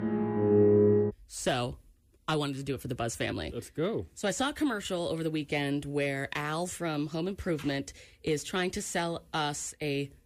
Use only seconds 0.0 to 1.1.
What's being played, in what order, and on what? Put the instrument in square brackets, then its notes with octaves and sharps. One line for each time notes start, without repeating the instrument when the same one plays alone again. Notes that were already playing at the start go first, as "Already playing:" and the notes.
Already playing: [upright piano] A#1 A2 F3 G#3
[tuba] G#2